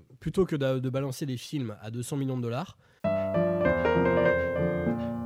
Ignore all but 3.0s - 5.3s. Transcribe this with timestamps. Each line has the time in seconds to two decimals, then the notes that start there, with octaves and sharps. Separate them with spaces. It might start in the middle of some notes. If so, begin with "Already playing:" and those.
3.04 G2 E5
3.34 F3 D5
3.61 D5
3.65 E2 C5
3.85 A#4
3.95 C3 F3
4.05 C5
4.17 D5
4.25 F2 C5
4.56 D3 F3 D5
4.86 A#2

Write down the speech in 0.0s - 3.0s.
plutôt que de, de balancer des films à 200 millions de dollars,